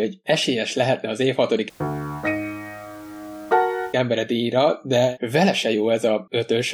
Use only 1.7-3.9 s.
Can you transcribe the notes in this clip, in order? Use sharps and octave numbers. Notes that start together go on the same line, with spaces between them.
D2
G#2 D#5 A#6 C#7 D#7
F#4 A#4 F#5 A5